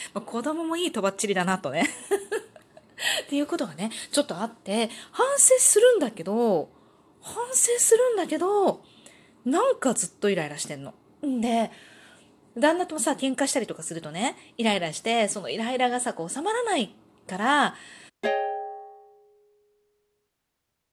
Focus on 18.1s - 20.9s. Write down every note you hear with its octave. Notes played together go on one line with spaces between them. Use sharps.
G#4 C#5 D#5 G5